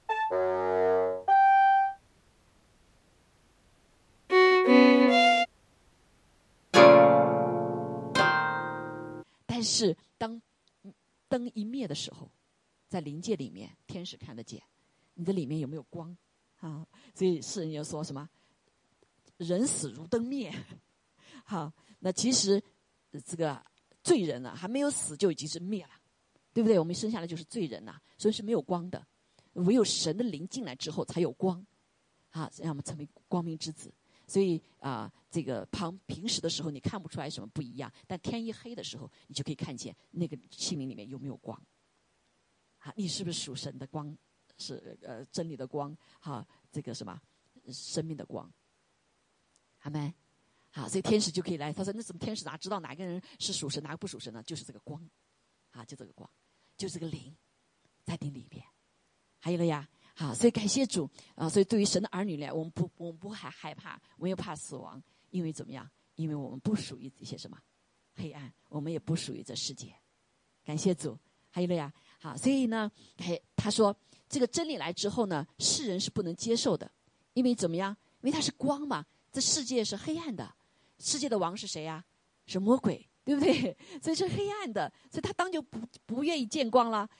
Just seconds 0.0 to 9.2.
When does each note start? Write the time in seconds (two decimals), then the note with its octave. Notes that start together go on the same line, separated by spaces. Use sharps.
0.09 A5
0.31 F#2
1.28 G5
4.31 F#4
4.65 B3 C#4
5.09 F5
6.74 A#2 C#3 F3 A3 G#4 G#5
8.15 D#3 C5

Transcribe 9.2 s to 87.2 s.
但是当灯一灭的时候，在灵界里面，天使看得见你的里面有没有光啊？所以世人又说什么“人死如灯灭”。好，那其实这个罪人呢，还没有死就已经是灭了，对不对？我们生下来就是罪人呐，所以是没有光的。唯有神的灵进来之后才有光，啊，让我们成为光明之子。所以啊，这个旁平时的时候你看不出来什么不一样，但天一黑的时候，你就可以看见那个心灵里面有没有光。啊，你是不是属神的光？是呃真理的光？哈，这个什么生命的光？好没？好，所以天使就可以来。他说：“那怎么天使哪知道哪个人是属神，哪个不属神呢？就是这个光，啊，就这个光，就这个灵在你里面。还有了呀。”好，所以感谢主啊！所以对于神的儿女来，我们不，我们不害害怕，我们也怕死亡，因为怎么样？因为我们不属于这些什么黑暗，我们也不属于这世界。感谢主，还有了呀！好，所以呢，嘿，他说这个真理来之后呢，世人是不能接受的，因为怎么样？因为它是光嘛，这世界是黑暗的，世界的王是谁呀？是魔鬼。对不对？所以是黑暗的，所以他当就不不愿意见光了。